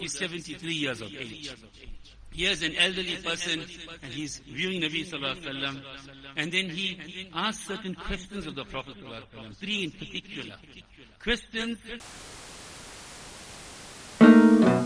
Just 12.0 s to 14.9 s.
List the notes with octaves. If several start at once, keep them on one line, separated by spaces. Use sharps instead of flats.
A3 A#3 D#4
F#2 B2